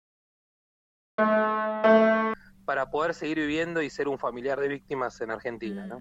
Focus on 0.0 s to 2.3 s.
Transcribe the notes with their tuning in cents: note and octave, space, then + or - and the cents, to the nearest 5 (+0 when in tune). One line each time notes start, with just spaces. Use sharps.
A3 -40
A3 +5